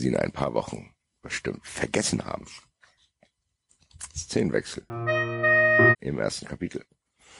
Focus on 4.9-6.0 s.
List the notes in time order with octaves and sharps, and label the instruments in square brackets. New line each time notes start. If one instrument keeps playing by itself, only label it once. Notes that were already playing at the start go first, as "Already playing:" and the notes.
Already playing: [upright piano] A#2
[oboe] D#5
D#5
[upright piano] A#2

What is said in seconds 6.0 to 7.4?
im ersten Kapitel.